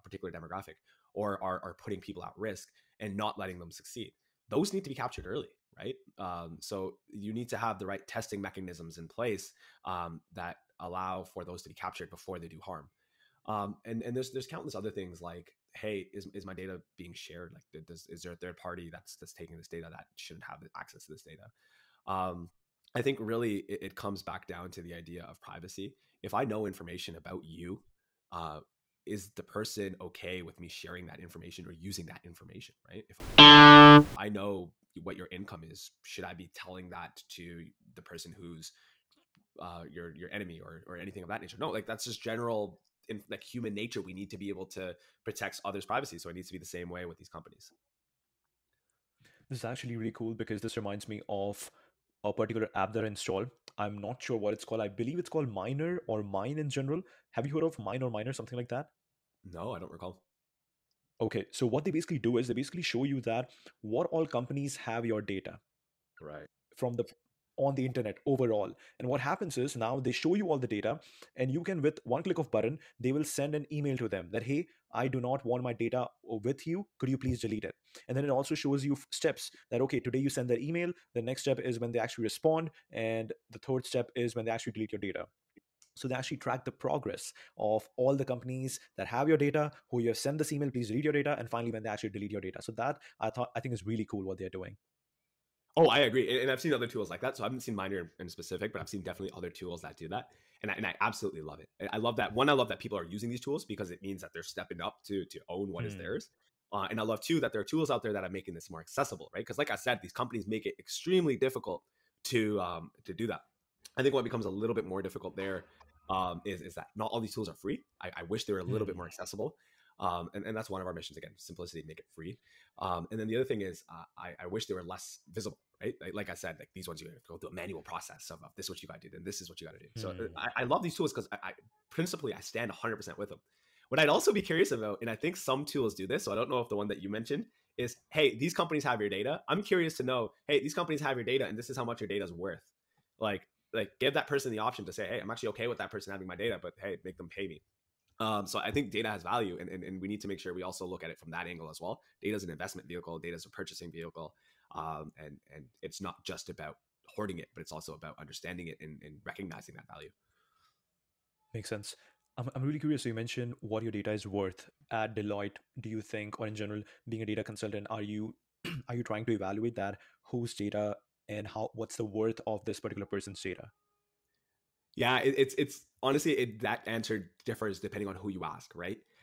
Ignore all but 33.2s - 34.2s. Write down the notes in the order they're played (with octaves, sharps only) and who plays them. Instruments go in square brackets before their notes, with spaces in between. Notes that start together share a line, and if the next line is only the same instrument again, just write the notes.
[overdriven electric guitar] D3